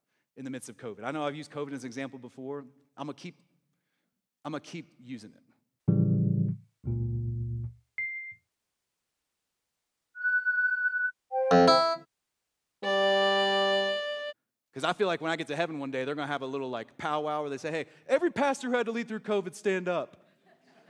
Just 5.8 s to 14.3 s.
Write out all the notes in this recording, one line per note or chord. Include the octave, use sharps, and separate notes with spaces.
A2 C#3 E3 F3 G3
G#1 C#2 A#2
C7
F#6
C5 G5
F2
E4
G3 D5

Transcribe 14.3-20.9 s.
Because I feel like when I get to heaven one day, they're gonna have a little like powwow where they say, hey, every pastor who had to lead through COVID, stand up.